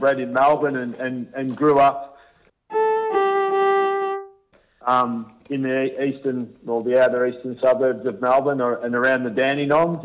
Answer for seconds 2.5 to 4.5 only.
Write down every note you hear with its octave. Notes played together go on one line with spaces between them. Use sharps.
A4
G4
G4